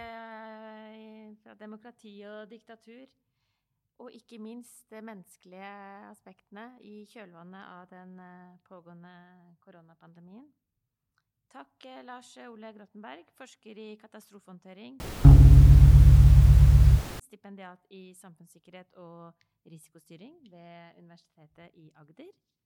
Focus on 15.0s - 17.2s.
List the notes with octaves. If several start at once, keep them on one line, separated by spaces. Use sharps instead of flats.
G1 C2 C#3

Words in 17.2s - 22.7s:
stipendiat i samfunnssikkerhet og risikostyring ved Universitetet i Agder.